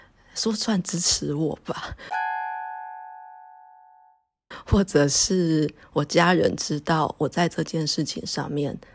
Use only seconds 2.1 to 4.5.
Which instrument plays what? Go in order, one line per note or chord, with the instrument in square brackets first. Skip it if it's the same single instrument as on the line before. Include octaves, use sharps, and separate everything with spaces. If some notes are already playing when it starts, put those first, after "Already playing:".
[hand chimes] F#5 G#5 A5 F#6 G#6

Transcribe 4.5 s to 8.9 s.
或者是我家人知道我在这件事情上面